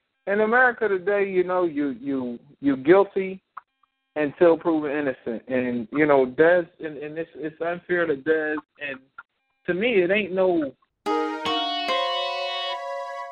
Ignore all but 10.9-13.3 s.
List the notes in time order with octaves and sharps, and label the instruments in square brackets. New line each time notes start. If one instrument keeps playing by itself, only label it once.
[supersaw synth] D#4 A#4 [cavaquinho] G#4
[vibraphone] D4 F5 F#5 [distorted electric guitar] F#4 [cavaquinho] C#6
[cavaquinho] C5 [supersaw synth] C#5 B5 [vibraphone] F5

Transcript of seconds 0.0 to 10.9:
in America today, you know, you you you guilty until proven innocent, and you know, Dez, and, and it's it's unfair to Dez, and to me, it ain't no